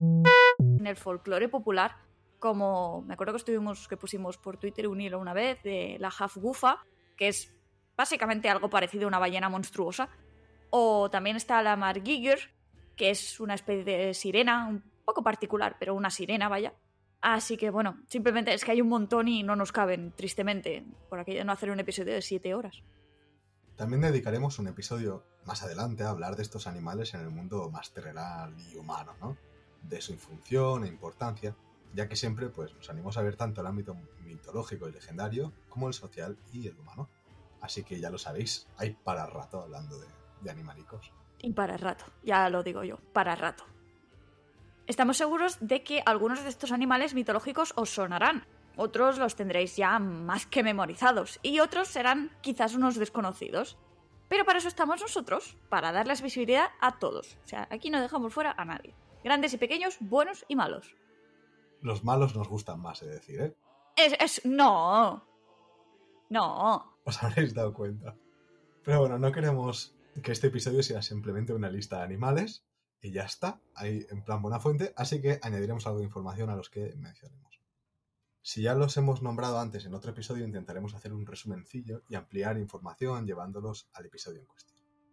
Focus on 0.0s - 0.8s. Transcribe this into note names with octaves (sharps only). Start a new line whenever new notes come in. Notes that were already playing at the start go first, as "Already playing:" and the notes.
Already playing: E3
B4
B2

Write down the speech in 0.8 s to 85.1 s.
en el folclore popular, como me acuerdo que estuvimos que pusimos por Twitter un hilo una vez de la Hafgufa, que es básicamente algo parecido a una ballena monstruosa, o también está la Margigr, que es una especie de sirena, un poco particular, pero una sirena, vaya. Así que bueno, simplemente es que hay un montón y no nos caben, tristemente, por aquello de no hacer un episodio de 7 horas. También dedicaremos un episodio más adelante a hablar de estos animales en el mundo más terrenal y humano, ¿no? De su función e importancia, ya que siempre pues, nos animamos a ver tanto el ámbito mitológico y legendario como el social y el humano. Así que ya lo sabéis, hay para rato hablando de, de animalicos. Y para rato, ya lo digo yo, para rato. Estamos seguros de que algunos de estos animales mitológicos os sonarán, otros los tendréis ya más que memorizados y otros serán quizás unos desconocidos. Pero para eso estamos nosotros, para darles visibilidad a todos. O sea, aquí no dejamos fuera a nadie. Grandes y pequeños, buenos y malos. Los malos nos gustan más, es decir, ¿eh? Es, es... No. No. Os habréis dado cuenta. Pero bueno, no queremos que este episodio sea simplemente una lista de animales y ya está, ahí en plan buena fuente, así que añadiremos algo de información a los que mencionemos. Si ya los hemos nombrado antes en otro episodio, intentaremos hacer un resumencillo y ampliar información llevándolos al episodio en cuestión.